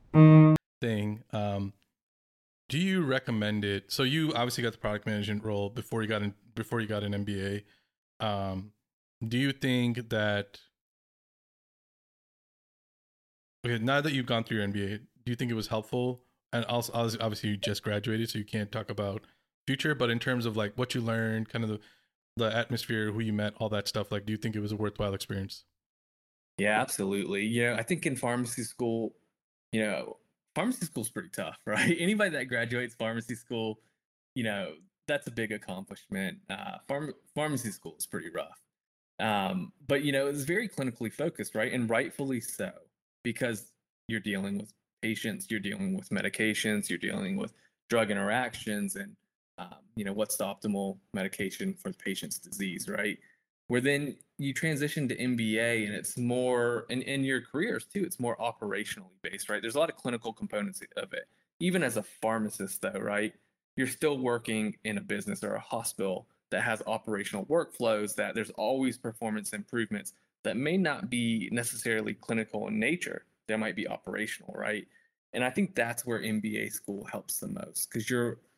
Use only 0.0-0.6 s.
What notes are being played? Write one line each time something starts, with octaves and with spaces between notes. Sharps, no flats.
D#3